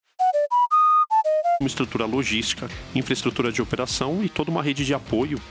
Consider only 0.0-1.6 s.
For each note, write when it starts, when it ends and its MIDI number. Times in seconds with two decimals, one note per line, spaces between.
0.20 0.30 78
0.33 0.45 74
0.51 0.65 83
0.71 1.03 87
1.11 1.20 81
1.25 1.43 75
1.44 1.55 77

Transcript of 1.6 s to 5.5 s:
uma estrutura logística, infraestrutura de operação e toda uma rede de apoio